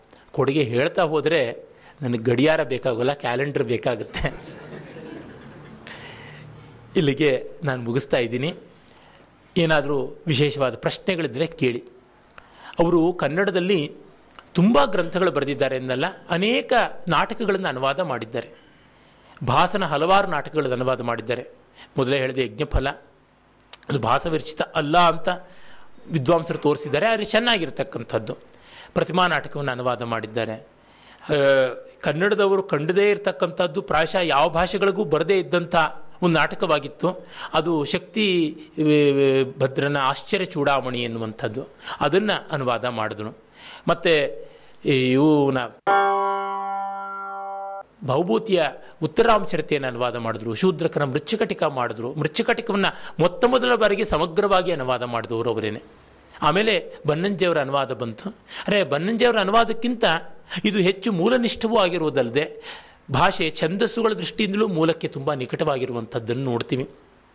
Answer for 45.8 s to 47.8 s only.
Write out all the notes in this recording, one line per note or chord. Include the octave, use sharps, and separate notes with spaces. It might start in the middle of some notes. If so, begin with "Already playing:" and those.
G3 C#6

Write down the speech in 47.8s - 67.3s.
ಭೌಭೂತಿಯ ಉತ್ತರಾಂಶರತೆಯನ್ನು ಅನುವಾದ ಮಾಡಿದ್ರು. ಶೂದ್ರಕನ ಮೃಚ್ಛಕಟಿಕ ಮಾಡಿದ್ರು. ಮೃಚ್ಛಕಟಿಕವನ್ನು ಮೊತ್ತ ಮೊದಲ ಬಾರಿಗೆ ಸಮಗ್ರವಾಗಿ ಅನುವಾದ ಮಾಡಿದವರು ಅವರೇನೆ. ಆಮೇಲೆ ಬನ್ನಂಜಿಯವರ ಅನುವಾದ ಬಂತು. ಅರೆ, ಬನ್ನಂಜಿಯವರ ಅನುವಾದಕ್ಕಿಂತ ಇದು ಹೆಚ್ಚು ಮೂಲನಿಷ್ಠವೂ ಆಗಿರುವುದಲ್ಲದೆ, ಭಾಷೆ ಛಂದಸ್ಸುಗಳ ದೃಷ್ಟಿಯಿಂದಲೂ ಮೂಲಕ್ಕೆ ತುಂಬ ನಿಕಟವಾಗಿರುವಂಥದ್ದನ್ನು ನೋಡ್ತೀವಿ.